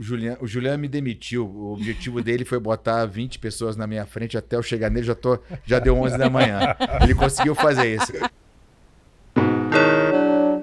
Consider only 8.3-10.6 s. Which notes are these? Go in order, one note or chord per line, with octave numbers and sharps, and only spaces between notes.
G#2 B2
D#3 E4 G#4 C#5
F#3 D4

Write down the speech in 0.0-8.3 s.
O, Julian, o Julian me demitiu. O objetivo dele foi botar 20 pessoas na minha frente até eu chegar nele, já, tô, já deu 11 da manhã. Ele conseguiu fazer isso.